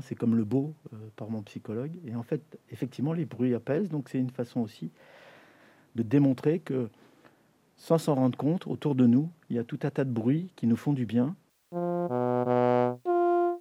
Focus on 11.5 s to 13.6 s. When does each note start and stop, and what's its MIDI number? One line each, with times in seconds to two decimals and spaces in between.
11.73 12.08 53
12.10 12.41 47
12.46 12.89 47
13.06 13.52 65